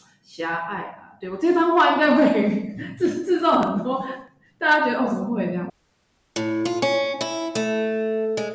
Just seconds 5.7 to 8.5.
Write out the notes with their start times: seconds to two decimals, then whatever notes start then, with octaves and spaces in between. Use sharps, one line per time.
6.36 A2
6.65 F4
6.82 C#4
7.21 E4
7.55 A3
8.37 G#3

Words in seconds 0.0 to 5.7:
狭隘啊。对，我这番话应该会制制造很多大家觉得哦，怎么会这样？